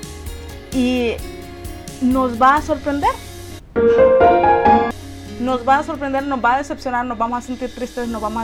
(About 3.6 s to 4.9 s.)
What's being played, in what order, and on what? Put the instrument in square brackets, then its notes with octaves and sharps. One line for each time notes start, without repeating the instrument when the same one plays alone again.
[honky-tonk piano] A#3 [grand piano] A#4
[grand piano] C5
[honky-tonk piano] F4 A#4 [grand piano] F5
[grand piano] G#5
[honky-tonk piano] A#3 [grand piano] G#5